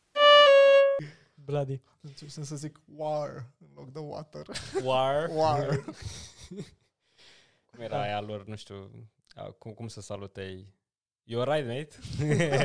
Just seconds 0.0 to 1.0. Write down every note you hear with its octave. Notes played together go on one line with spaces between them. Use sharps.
D5
C#5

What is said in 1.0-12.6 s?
Bloody. încep să zic war în loc de water. War. War. Cum era aia lor, nu știu, a, cum, cum să salutei? You alright, mate?